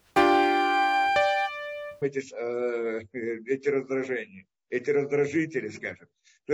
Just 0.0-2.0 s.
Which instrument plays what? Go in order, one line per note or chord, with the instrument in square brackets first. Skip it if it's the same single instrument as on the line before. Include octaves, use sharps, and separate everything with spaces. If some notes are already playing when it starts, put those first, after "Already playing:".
[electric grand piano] D4 F4 G4 [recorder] G5
[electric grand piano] D5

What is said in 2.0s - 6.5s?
эти, э, эти раздражения, эти раздражители, скажем. То